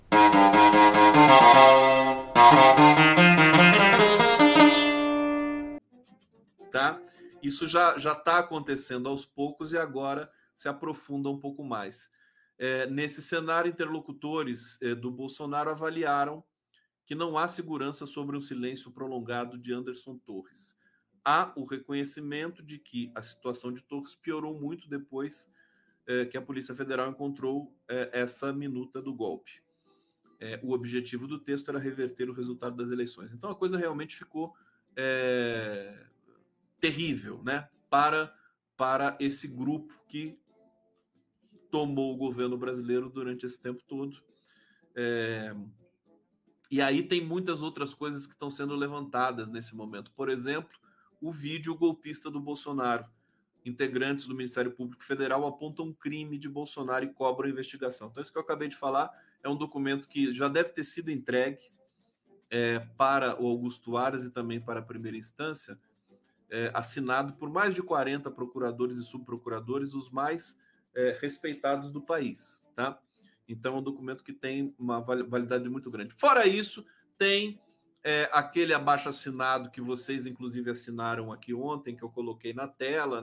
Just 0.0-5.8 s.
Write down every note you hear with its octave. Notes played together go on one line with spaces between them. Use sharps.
G#2
G2
G#2
G#2
G#2
D3
C3
A#2
C3
A#2
D3
C3
D3
D#3
F3
D#3
D#3
F3
G#3
G3
A#3
G#3
A#3
D4
D#4
D4